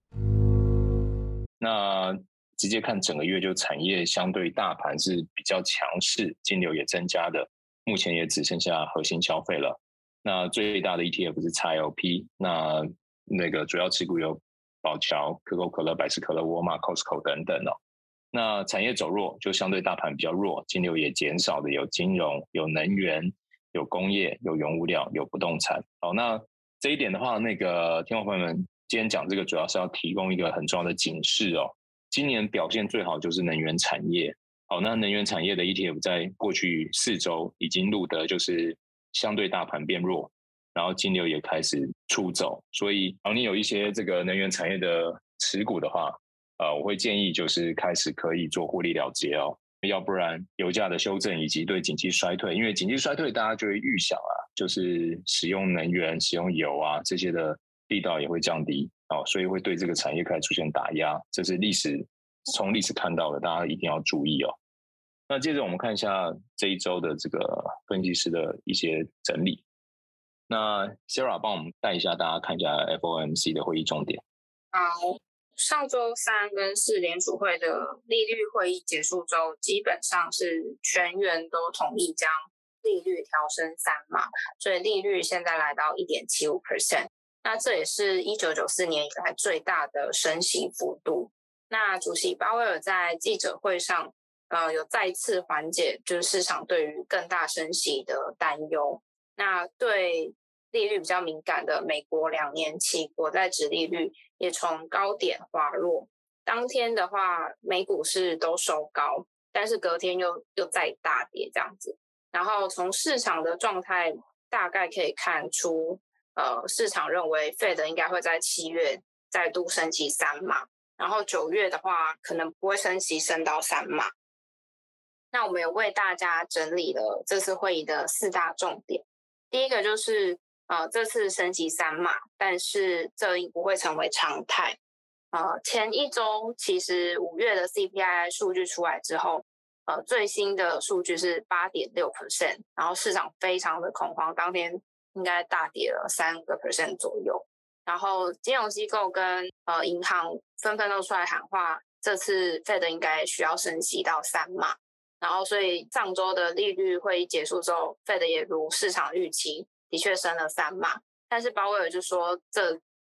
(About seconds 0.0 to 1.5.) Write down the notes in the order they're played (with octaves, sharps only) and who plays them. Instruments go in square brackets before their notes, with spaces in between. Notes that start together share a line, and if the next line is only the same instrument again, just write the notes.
[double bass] G#1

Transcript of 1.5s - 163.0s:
那直接看整个月，就产业相对大盘是比较强势，金流也增加的，目前也只剩下核心消费了。那最大的 ETF 是 XLP，那 那个主要持股有 宝侨、可口可乐、百事可乐、沃尔玛、Costco 等等哦。那产业走弱，就相对大盘比较弱，金流也减少的有金融、有能源、有工业、有原物料、有不动产。好，那这一点的话，那个听众朋友们，今天讲这个主要是要提供一个很重要的警示哦。今年表现最好就是能源产业。好，那能源产业的 ETF 在过去四周已经录得就是。相对大盘变弱，然后金流也开始出走，所以，然后你有一些这个能源产业的持股的话，呃，我会建议就是开始可以做获利了结哦，要不然油价的修正以及对经济衰退，因为经济衰退大家就会预想啊，就是使用能源、使用油啊这些的力道也会降低哦，所以会对这个产业开始出现打压，这是历史从历史看到的，大家一定要注意哦。那接着我们看一下这一周的这个分析师的一些整理。那 Sarah 帮我们带一下，大家看一下 FOMC 的会议重点。好，上周三跟四联储会的利率会议结束之后，基本上是全员都同意将利率调升三码，所以利率现在来到一点七五 percent。那这也是一九九四年以来最大的升息幅度。那主席鲍威尔在记者会上，呃，有再次缓解就是市场对于更大升息的担忧。那对利率比较敏感的美国两年期国债殖利率也从高点滑落。当天的话，美股是都收高，但是隔天又又再大跌这样子。然后从市场的状态大概可以看出。呃，市场认为 Fed 应该会在七月 再度升息三码，然后九月的话可能不会升息升到三码。那我们有为大家整理了这次会议的四大重点。第一个就是呃，这次升息三码，但是这应不会成为常态。呃，前一周其实五月的 CPI 数据出来之后，呃，最新的数据是八点六 percent，然后市场非常的恐慌，当天。应该大跌了三个 percent 左右，然后金融机构跟呃银行纷纷都出来喊话，这次 Fed 应该需要升息到三码，然后所以上周的利率会议结束之后，Fed 也如市场预期的确升了三码，但是鲍威尔就说这